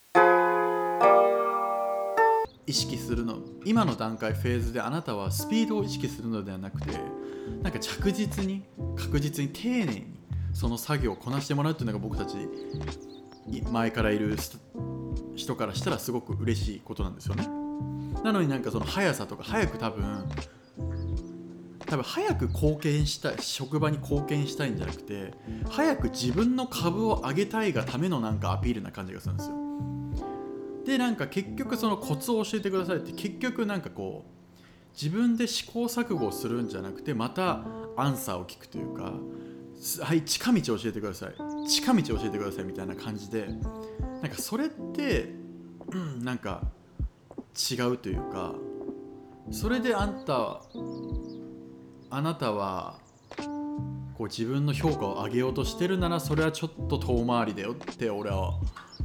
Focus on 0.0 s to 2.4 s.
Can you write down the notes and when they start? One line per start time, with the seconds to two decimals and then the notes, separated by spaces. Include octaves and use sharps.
0.15 F3 G#4 B4
1.01 G3 A#3
2.17 A4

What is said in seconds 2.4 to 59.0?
意識するの今の段階フェーズであなたはスピードを意識するのではなくてなんか着実に確実に丁寧にその作業をこなしてもらうっていうのが僕たち前からいる人からしたらすごく嬉しいことなんですよね。なのになんかその速さとか早く多分多分早く貢献したい職場に貢献したいんじゃなくて早く自分の株を上げたいがためのなんかアピールな感じがするんですよ。でなんか結局そのコツを教えてくださいって結局なんかこう自分で試行錯誤をするんじゃなくてまたアンサーを聞くというかはい近道教えてください。近道教えてくださいみたいな感じで。なんかそれって、うん、なんか違うというかそれであんたあなたはこう自分の評価を上げようとしてるならそれはちょっと遠回りだよって俺は